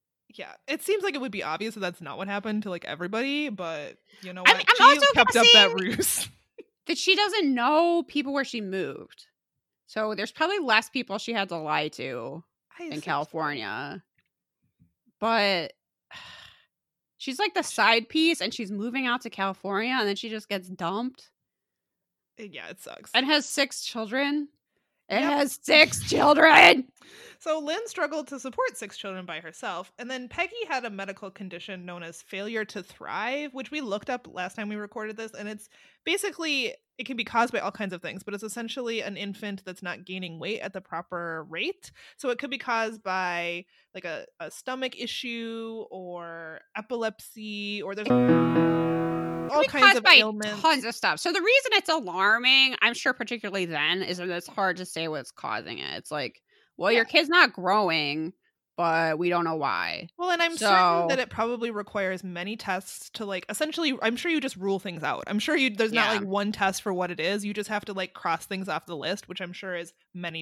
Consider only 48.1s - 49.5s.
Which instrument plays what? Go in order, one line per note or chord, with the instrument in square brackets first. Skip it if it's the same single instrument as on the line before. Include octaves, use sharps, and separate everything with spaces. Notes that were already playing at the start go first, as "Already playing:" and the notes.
Already playing: [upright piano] B2 B3
E3
E3